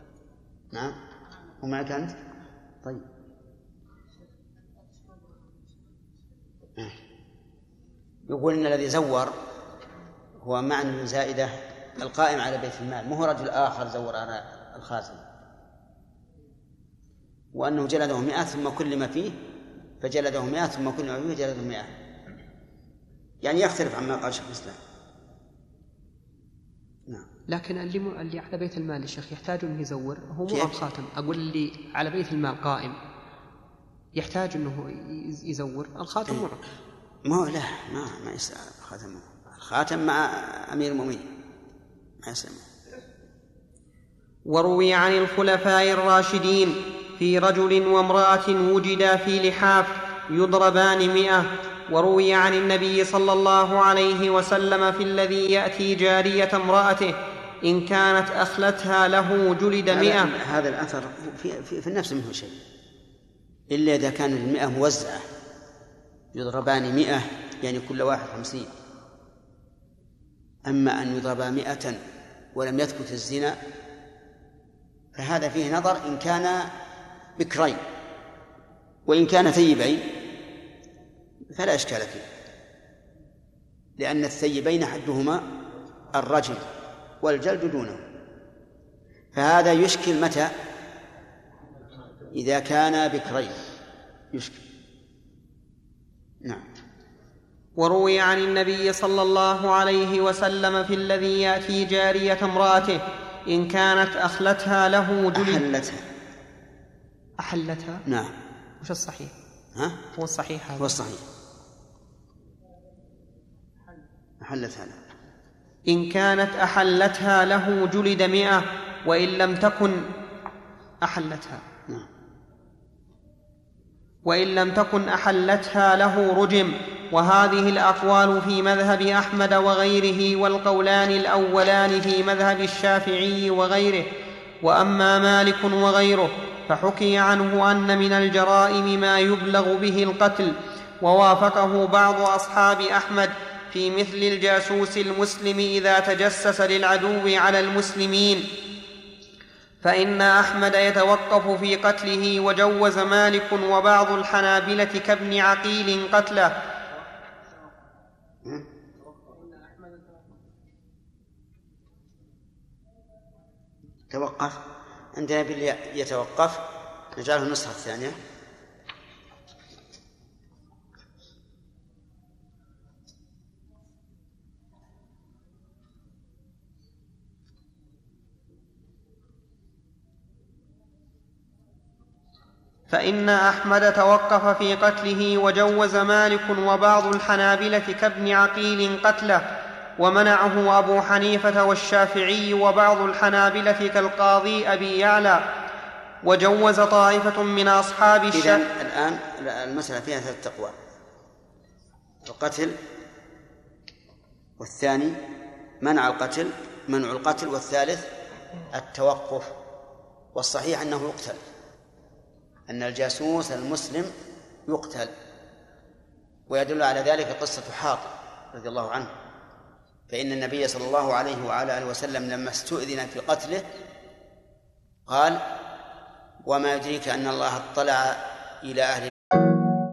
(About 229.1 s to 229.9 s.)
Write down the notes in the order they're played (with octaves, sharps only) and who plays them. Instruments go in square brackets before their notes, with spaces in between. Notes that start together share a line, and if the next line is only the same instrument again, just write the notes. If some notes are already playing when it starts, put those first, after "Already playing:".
[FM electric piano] E3 F#3 A#3 C#5 F#5